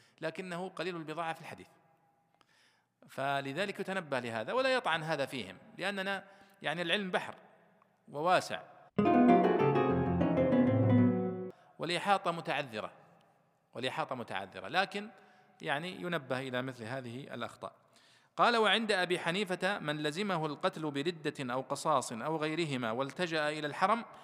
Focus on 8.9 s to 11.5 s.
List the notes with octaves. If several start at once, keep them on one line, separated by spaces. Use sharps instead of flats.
G#3
D#4 F4
B3
F#3 F4 G4
A3 F#4 G#4
C#3 G4 A4
C3 F#4 G#4
F2
F2
E3 C#4 D#4
C3 C4
C3 B3 C#4
A2 C4
F#3
B3
F#3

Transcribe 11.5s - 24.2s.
والإحاطة متعذرة والإحاطة متعذرة. لكن يعني ينبه إلى مثل هذه الأخطاء. قال وعند أبي حنيفة من لزمه القتل بردة أو قصاص أو غيرهما والتجأ إلى الحرم